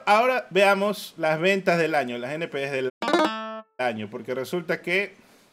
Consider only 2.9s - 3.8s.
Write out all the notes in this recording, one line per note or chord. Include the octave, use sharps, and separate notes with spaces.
A#3
D4
F4
D#4
A3